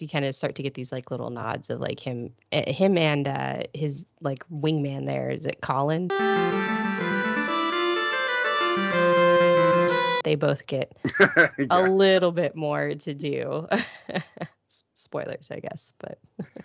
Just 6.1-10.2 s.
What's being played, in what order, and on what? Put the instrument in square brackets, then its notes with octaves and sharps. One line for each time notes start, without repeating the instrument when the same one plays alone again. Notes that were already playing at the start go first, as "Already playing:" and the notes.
Already playing: [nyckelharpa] G4
[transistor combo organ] A3
F3
[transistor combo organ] G3 [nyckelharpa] A4
[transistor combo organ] A3
G3
[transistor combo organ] F3 [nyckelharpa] B4
[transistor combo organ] G3
A3
D4
[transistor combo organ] E4 [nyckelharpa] D5
[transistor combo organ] F4
A4
C5
B4
[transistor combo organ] A4 [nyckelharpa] D5
[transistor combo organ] F4
G3
[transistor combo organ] F3 [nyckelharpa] C5
[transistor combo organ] F3
F3
E3
F3
[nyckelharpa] B4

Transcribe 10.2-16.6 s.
They both get a little bit more to do. Spoilers, I guess, but